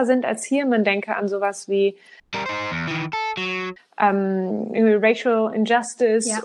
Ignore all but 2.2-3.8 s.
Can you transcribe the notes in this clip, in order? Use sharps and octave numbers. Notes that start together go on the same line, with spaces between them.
G3 A#4
D#4 C5
E2
D#3 E3
A4
F#3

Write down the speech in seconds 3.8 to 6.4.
ähm, Racial Injustice ja.